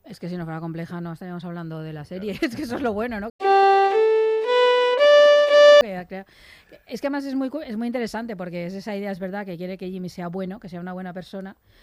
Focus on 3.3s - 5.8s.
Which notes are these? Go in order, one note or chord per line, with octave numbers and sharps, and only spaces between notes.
G4
A4
B4
D5
D5